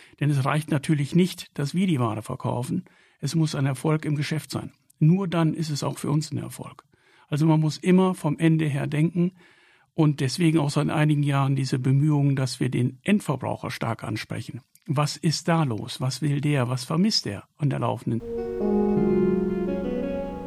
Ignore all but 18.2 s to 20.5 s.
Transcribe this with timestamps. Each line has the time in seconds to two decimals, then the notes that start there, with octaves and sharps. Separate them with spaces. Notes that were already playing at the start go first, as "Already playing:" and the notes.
Already playing: A#3
18.37 F#4
18.60 G#3 F#4
18.88 F#4
18.96 F#3 F4
19.49 F4
19.67 C#4
19.84 B3
20.02 C#4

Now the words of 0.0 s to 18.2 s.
Denn es reicht natürlich nicht, dass wir die Ware verkaufen. Es muss ein Erfolg im Geschäft sein. Nur dann ist es auch für uns ein Erfolg. Also man muss immer vom Ende her denken und deswegen auch seit einigen Jahren diese Bemühungen, dass wir den Endverbraucher stark ansprechen. Was ist da los? Was will der? Was vermisst er an der laufenden